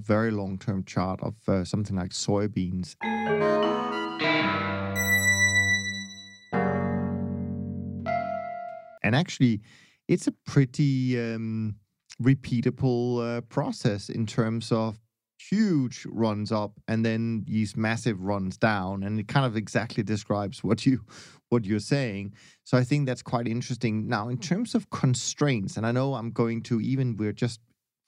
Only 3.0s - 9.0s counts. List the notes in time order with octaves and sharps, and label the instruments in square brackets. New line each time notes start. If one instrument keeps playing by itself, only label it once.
[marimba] F#2 A3 A4 [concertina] G#5
[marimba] D#3 E3 [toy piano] G#4 C#5
[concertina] D#4 F4 D#5
[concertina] B3 [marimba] E4 [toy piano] A#5 C#6
[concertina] B5 F6
[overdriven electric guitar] D#3 E4
D2 G2
[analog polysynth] B6
[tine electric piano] F#2 C#3 G3 A#3
E5 F5